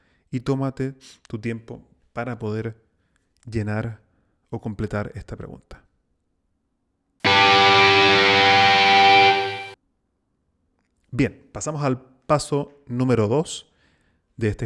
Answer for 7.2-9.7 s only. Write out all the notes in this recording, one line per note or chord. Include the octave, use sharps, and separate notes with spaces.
G4 B4